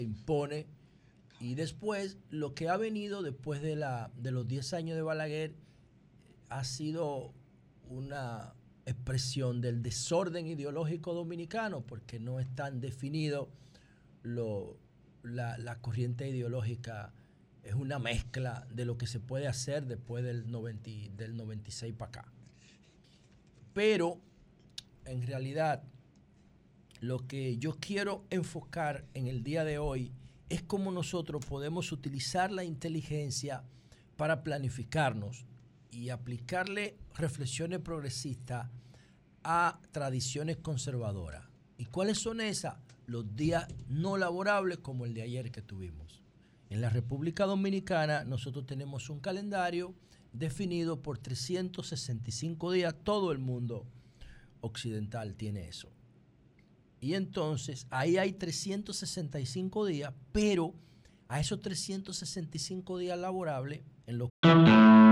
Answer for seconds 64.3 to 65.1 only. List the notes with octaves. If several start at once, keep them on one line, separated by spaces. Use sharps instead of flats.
E3
A2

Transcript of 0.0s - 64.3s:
impone y después lo que ha venido después de, la, de los 10 años de Balaguer ha sido una expresión del desorden ideológico dominicano porque no es tan definido lo, la, corriente ideológica es una mezcla de lo que se puede hacer después del, 90, del 96 para acá. Pero en realidad lo que yo quiero enfocar en el día de hoy es como nosotros podemos utilizar la inteligencia para planificarnos y aplicarle reflexiones progresistas a tradiciones conservadoras. ¿Y cuáles son esas? Los días no laborables como el de ayer que tuvimos. En la República Dominicana nosotros tenemos un calendario definido por 365 días. Todo el mundo occidental tiene eso. Y entonces ahí hay 365 días, pero a esos 365 días laborables, en los